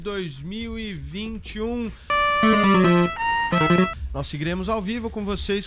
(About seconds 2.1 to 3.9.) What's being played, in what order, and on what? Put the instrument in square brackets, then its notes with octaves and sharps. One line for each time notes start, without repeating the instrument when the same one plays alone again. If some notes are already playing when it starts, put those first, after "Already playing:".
Already playing: [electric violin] D5
[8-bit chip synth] A3
G#3
G3
F#3
[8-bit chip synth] F3 [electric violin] E5
[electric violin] A#5
[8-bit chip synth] F3 [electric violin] E5
[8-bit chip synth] D#3
F3
F#3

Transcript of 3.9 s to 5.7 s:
Nós seguiremos ao vivo com vocês